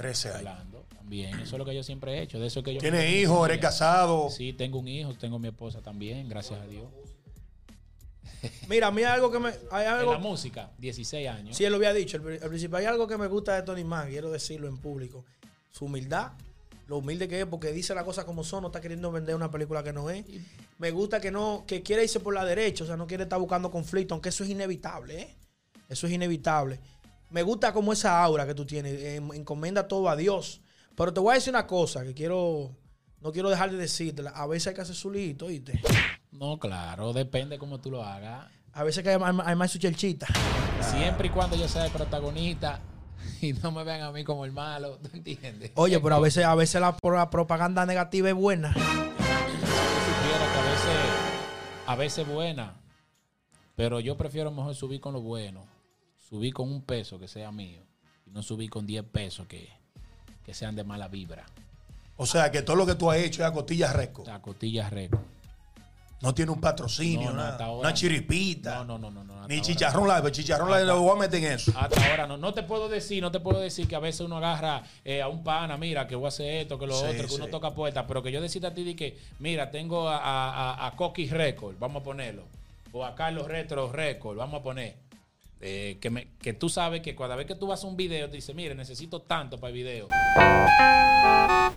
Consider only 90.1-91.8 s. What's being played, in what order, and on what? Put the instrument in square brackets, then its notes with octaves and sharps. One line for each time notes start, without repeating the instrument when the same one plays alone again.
[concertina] G5
[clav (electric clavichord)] D2 G2 F#4
[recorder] G#5
[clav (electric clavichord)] C4
[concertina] A3 G4
F#4 A5 D#6